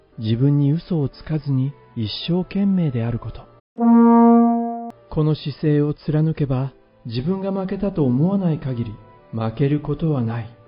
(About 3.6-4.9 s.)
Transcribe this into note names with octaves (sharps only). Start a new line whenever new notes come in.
A#3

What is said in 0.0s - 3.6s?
自分に嘘をつかずに一生懸命であること、